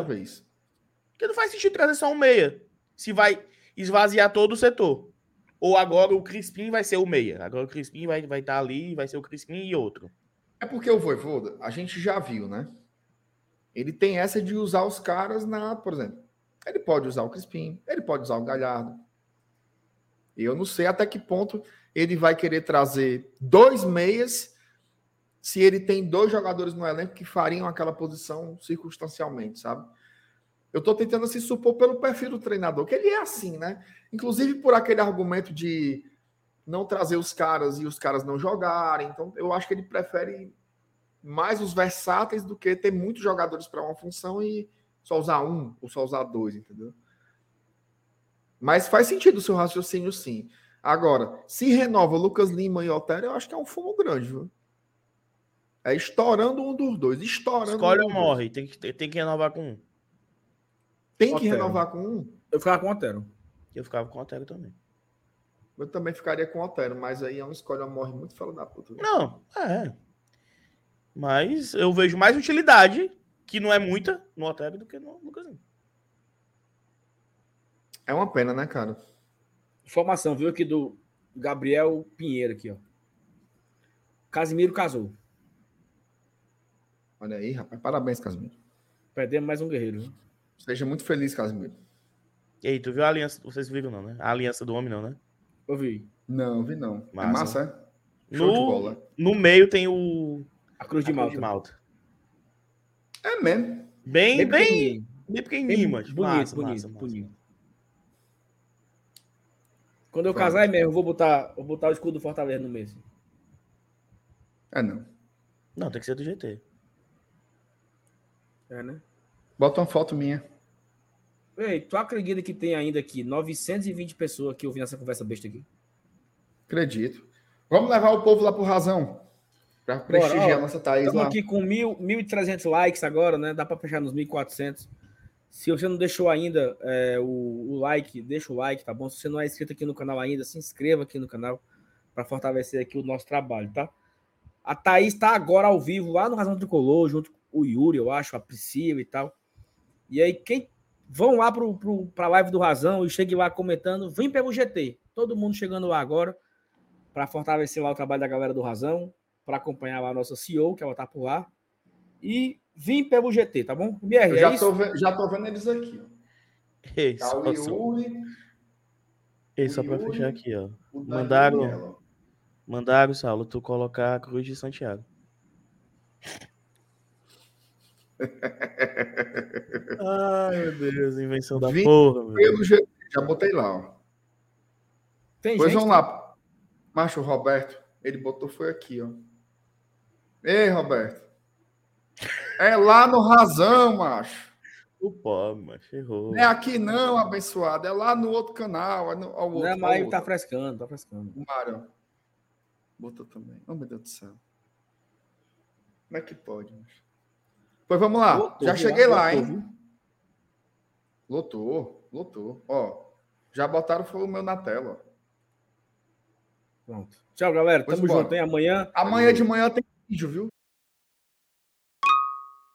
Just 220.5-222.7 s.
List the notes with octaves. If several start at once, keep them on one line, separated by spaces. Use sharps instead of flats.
C#6 D#6 D#7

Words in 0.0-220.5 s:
Talvez. Porque não faz sentido trazer só um meia. Se vai esvaziar todo o setor. Ou agora o Crispim vai ser o meia. Agora o Crispim vai estar vai tá ali, vai ser o Crispim e outro. É porque o Voivoda, a gente já viu, né? Ele tem essa de usar os caras na, por exemplo, ele pode usar o Crispim, ele pode usar o Galhardo. Eu não sei até que ponto ele vai querer trazer dois meias se ele tem dois jogadores no elenco que fariam aquela posição circunstancialmente, sabe? Eu tô tentando se supor pelo perfil do treinador, que ele é assim, né? Inclusive por aquele argumento de não trazer os caras e os caras não jogarem. Então, eu acho que ele prefere mais os versáteis do que ter muitos jogadores para uma função e só usar um ou só usar dois, entendeu? Mas faz sentido o seu raciocínio, sim. Agora, se renova Lucas Lima e Otero, eu acho que é um fumo grande, viu? É estourando um dos dois. Estourando Escolhe um ou morre. Tem que, tem que renovar com um. Tem que Otero. renovar com um. Eu ficava com o Otero. Eu ficava com o Otero também. Eu também ficaria com o Otero, mas aí é um escolhe ou morre muito fala da puta. viu? Não, é. Mas eu vejo mais utilidade, que não é muita, no Otero do que no Lucas Lima. É uma pena, né, cara? Informação, viu, aqui do Gabriel Pinheiro aqui, ó. Casimiro casou. Olha aí, rapaz. Parabéns, Casimiro. Perdemos mais um guerreiro. viu? Seja muito feliz, Casimiro. E aí, tu viu a aliança? Vocês viram, não, né? A aliança do homem, não, né? Eu vi. Não, vi não. Massa. É massa, é? Show de No, bola. no meio tem o. A Cruz de a Cruz Malta. É mesmo. Bem, bem, bem, pequenininho. pequenininho, Bem mas bonito, massa, bonito, massa, massa. Quando eu Fala. casar, é mesmo, eu vou botar, vou botar o escudo do Fortaleza no mês. É não. Não, tem que ser do GT. É, né? Bota uma foto minha. Ei, tu acredita que tem ainda aqui 920 pessoas que ouvindo essa conversa besta aqui? Acredito. Vamos levar o povo lá pro razão. Pra prestigiar ó, a nossa Thaís Estamos lá. aqui com mil- 1.300 likes agora, né? Dá para fechar nos 1.400. Se você não deixou ainda é, o, o like, deixa o like, tá bom? Se você não é inscrito aqui no canal ainda, se inscreva aqui no canal para fortalecer aqui o nosso trabalho, tá? A Thaís está agora ao vivo lá no Razão Tricolor, junto com o Yuri, eu acho, a Priscila e tal. E aí, quem vão lá pro, pro, live do Razão e chegue lá comentando, vem pelo GT. Todo mundo chegando lá agora para fortalecer lá o trabalho da galera do Razão, para acompanhar lá a nossa CEO, que ela tá por lá. E vim pelo GT, tá bom? BR, Eu é já, isso? tô vendo, já tô vendo eles aqui. ó. Ei, Tá só, o só, Yuri, ei, só o pra Yuri. fechar aqui, ó. Mandaram-. Mandaram, Saulo, tu colocar a Cruz de Santiago. Ai, meu Deus, invenção da Vinte porra, meu. Pelo GT, já botei lá, ó. Tem Pois gente. vamos lá. Macho Roberto, ele botou foi aqui, ó. Ei, Roberto. É lá no razão, macho. O pó, mas errou. Não é aqui não, abençoado. É lá no outro canal. É no, ao outro, Não, mas tá frescando, tá frescando. O Mário. Botou também. Oh, meu Deus do céu. Como é que pode? macho? Pois vamos lá. Lotou, já cheguei lá, Lotou, hein? viu? Lotou, lotou. Ó, já botaram foi o meu na tela. ó. Pronto. Tchau, galera. Pois Tamo bora. junto, hein? Amanhã. Amanhã de manhã tem vídeo, viu?